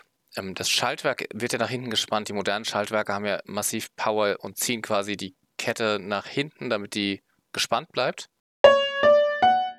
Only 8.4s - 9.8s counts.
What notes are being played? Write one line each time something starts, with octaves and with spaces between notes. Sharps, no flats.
C#5
D5
F#5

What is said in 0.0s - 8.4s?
ähm, das Schaltwerk wird ja nach hinten gespannt. Die modernen Schaltwerke haben ja massiv Power und ziehen quasi die Kette nach hinten, damit die gespannt bleibt.